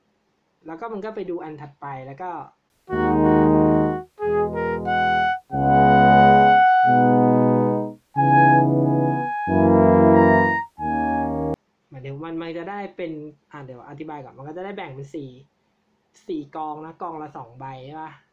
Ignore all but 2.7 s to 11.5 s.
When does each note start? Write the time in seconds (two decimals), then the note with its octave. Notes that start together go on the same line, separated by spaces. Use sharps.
2.89 D#2 D#3 G#3 D#4 F#4
3.22 F#4
3.54 F#4
4.20 E2 B2 G#3 G#4
4.54 A#4
4.87 F#5
5.52 C#2 C#3 G#3 B3 F#5
6.85 B2 G#3 B3 D#4
8.16 C#3 E3 B3 D#4 G#5
8.82 G#5
9.48 F#2 E3 A#3 E4
10.14 A#5
10.80 D#2 D#3 A#3 C#4 G#5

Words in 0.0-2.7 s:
แล้วก็มันก็ไปดูอันถัดไปแล้วก็